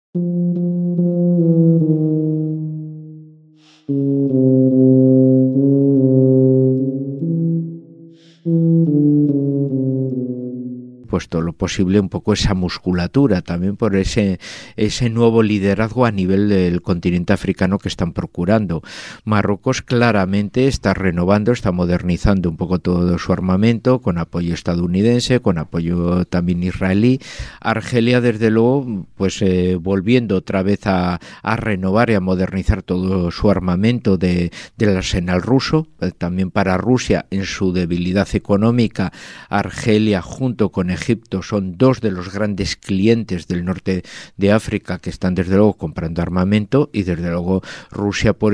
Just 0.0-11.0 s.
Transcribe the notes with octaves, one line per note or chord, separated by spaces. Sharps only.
F3
F3
F3
E3
D#3
C#3
C3
C3
C#3
C3
C#3
E3
E3
D3
C#3
C3
B2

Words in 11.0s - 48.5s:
pues todo lo posible un poco esa musculatura también por ese ese nuevo liderazgo a nivel del continente africano que están procurando. Marruecos claramente está renovando, está modernizando un poco todo su armamento con apoyo estadounidense, con apoyo también israelí. Argelia desde luego pues eh, volviendo otra vez a, a, renovar y a modernizar todo su armamento de, del arsenal ruso, eh, también para Rusia en su debilidad económica. Argelia junto con Egipto son dos de los grandes clientes del norte de África que están desde luego comprando armamento y desde luego Rusia por